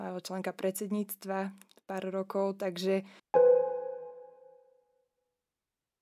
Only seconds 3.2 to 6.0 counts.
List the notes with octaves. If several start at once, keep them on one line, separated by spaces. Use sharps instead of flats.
B4 C5 G#5